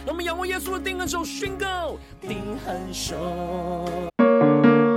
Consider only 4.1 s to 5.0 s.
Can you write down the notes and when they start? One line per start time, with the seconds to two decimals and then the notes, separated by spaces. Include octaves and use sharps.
4.19 A#3 C#5
4.41 D3
4.64 A#3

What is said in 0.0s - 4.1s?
让我们仰望耶稣的钉痕手宣告，钉痕手。